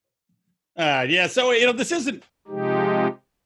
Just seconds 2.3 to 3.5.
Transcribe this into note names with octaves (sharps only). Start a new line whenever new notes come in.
C3 F3 G#3 D#4 G4